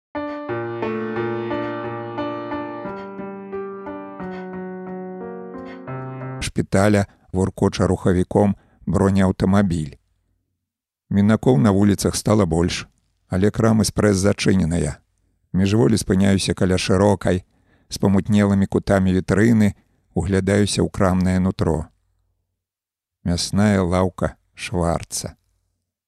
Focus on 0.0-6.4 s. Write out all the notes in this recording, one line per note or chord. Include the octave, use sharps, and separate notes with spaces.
D4
A#2
A3
A#2
D4
A#2
D4
D4
G3
G3
G4
D4
F#3
F#3
F#3
A#3
C4
C3
C3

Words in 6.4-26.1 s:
шпіталя воркоча рухавіком бронеаўтамабіль. Мінакоў на вуліцах стала больш, але крамы спрэс зачыненая. Міжволі спыняюся каля шырокай, з памутнелымі кутамі вітрыны, углядаюся ў крамнае нутро. Мясная лаўка шварца.